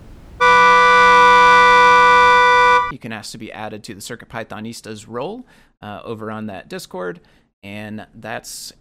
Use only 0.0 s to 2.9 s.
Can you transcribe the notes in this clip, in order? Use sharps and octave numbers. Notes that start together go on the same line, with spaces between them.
B4 D6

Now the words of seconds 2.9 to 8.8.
you can ask to be added to the Circuit Pythonistas role uh, over on that Discord. And that's